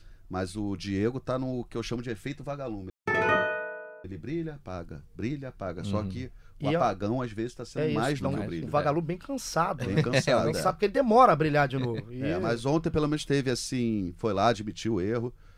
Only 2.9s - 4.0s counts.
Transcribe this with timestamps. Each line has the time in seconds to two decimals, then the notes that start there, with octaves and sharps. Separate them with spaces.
3.07 A4
3.14 E5
3.22 B4
3.29 D#5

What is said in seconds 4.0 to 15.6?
Ele brilha, apaga, brilha, apaga. Só que o E é- apagão, às vezes, está sendo É mais do que o o brilho. vagalume bem cansado. Bem né? cansado, Bem é. sabe porque ele demora a brilhar de novo. E- É, mas ontem pelo menos teve assim, foi lá, admitiu o erro